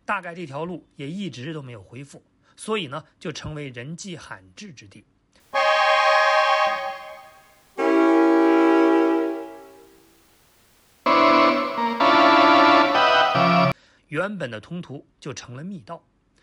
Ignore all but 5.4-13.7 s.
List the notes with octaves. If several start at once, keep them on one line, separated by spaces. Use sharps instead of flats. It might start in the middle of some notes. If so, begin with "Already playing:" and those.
C#5 D#5 G5 G#5 C6 C#6
C#4 E4 G4 A#4
B3 D4 E4 C5 C#5
A#3
C#4 D4 E4 F4 A5 B5
B4 D#5 E5 F#5 G5
C#3 F3 E5 D6